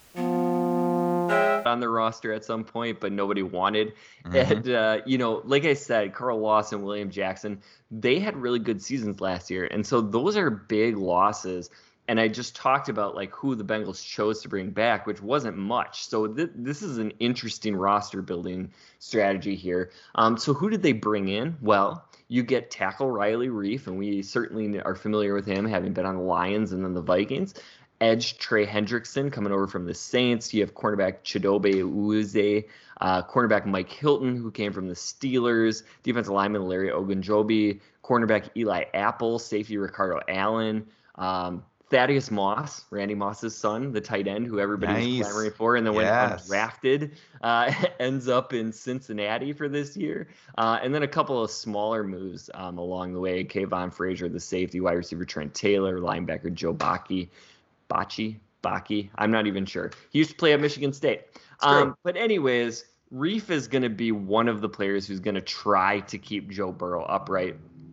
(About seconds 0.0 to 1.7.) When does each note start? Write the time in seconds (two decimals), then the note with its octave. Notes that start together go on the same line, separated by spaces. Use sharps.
0.17 F3 B3
1.30 G#3 C#5 E5 G5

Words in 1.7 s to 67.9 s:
on the roster at some point, but nobody wanted. Mm-hmm. And uh, you know, like I said, Carl Lawson, William Jackson, they had really good seasons last year, and so those are big losses and I just talked about like who the Bengals chose to bring back, which wasn't much. So th- this is an interesting roster building strategy here. Um, so who did they bring in? Well, you get tackle Riley Reiff, and we certainly are familiar with him, having been on the Lions and then the Vikings. Edge Trey Hendrickson coming over from the Saints. You have cornerback Chidobe Awuzie, uh, cornerback Mike Hilton, who came from the Steelers, defensive lineman Larry Ogunjobi, cornerback Eli Apple, safety Ricardo Allen. Um, Thaddeus Moss, Randy Moss's son, the tight end who everybody nice. was clamoring for, and then when yes. undrafted, uh, ends up in Cincinnati for this year. Uh, and then a couple of smaller moves um, along the way: Kavon Frazier, the safety, wide receiver Trent Taylor, linebacker Joe Baki, Bachi, Baki. I'm not even sure. He used to play at Michigan State. Um, but anyways, Reiff is going to be one of the players who's going to try to keep Joe Burrow upright